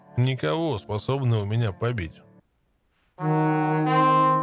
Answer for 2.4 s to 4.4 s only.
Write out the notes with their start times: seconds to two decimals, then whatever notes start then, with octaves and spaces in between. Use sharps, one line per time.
3.19 D#3 F#3
3.86 C4